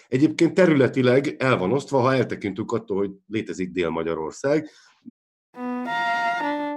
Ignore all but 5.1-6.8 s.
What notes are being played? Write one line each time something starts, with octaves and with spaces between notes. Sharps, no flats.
B3
F5 A#5
D4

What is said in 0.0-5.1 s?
Egyébként területileg el van osztva, ha eltekintünk attól, hogy létezik Dél-Magyarország,